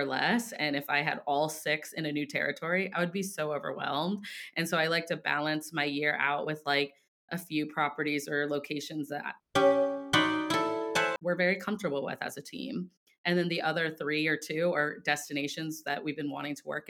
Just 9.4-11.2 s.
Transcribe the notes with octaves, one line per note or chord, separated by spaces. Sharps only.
C#4 G4
D#4 F#4 D5 F#5 B5 C6
E4 A4
C5 E5 F#5 G#5 A5